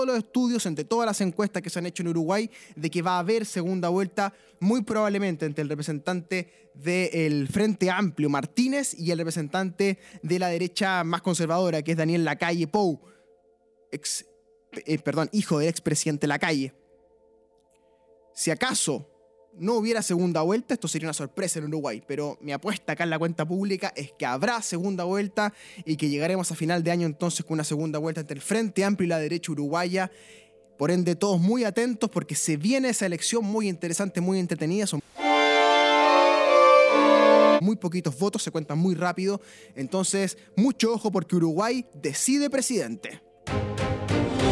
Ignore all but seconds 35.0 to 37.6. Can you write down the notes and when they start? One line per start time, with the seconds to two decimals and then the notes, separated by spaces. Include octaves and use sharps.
35.20 D4 F4 A4 F5 G5
36.04 C#5 D#5
36.46 C5 D5
36.88 A3 D4 F4 A4 B4 C#5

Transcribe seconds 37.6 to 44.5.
muy poquitos votos, se cuentan muy rápido, entonces mucho ojo porque Uruguay decide presidente.